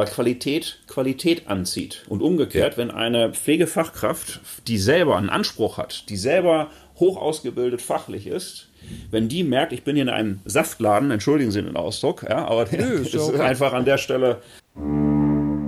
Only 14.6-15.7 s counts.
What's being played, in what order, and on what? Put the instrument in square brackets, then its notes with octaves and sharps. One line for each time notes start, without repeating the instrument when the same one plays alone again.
[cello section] D2 [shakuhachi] D4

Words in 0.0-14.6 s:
Weil Qualität Qualität anzieht. Und umgekehrt, wenn eine Pflegefachkraft, die selber einen Anspruch hat, die selber hoch ausgebildet fachlich ist, wenn die merkt, ich bin hier in einem Saftladen, entschuldigen Sie den Ausdruck, ja, aber Nö, ist, ist einfach an der Stelle,